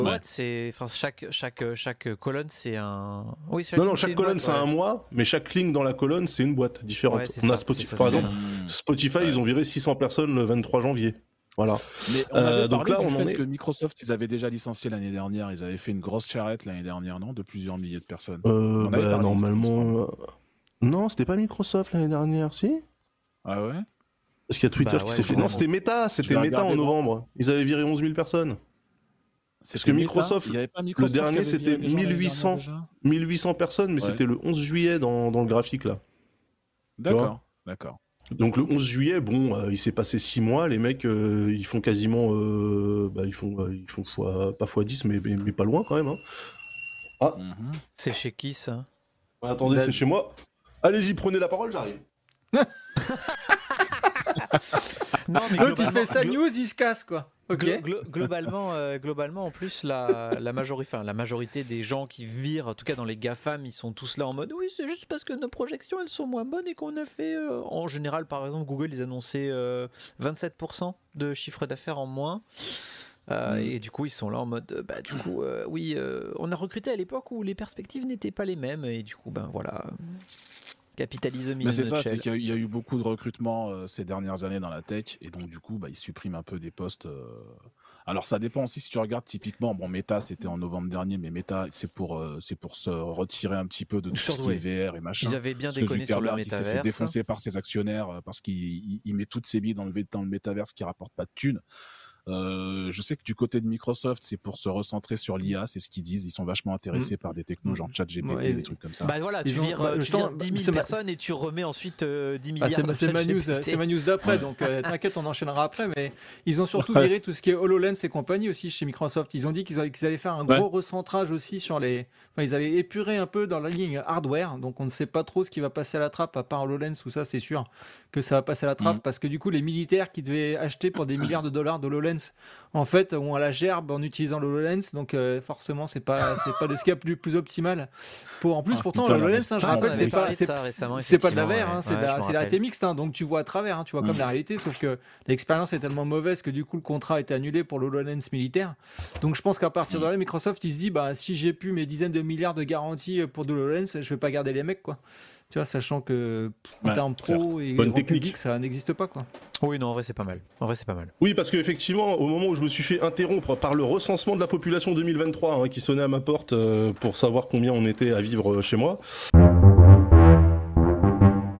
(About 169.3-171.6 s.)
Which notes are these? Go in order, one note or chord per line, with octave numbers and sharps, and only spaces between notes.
E2
F2
G2
F2
G2
E2
E2
F2
G2
G2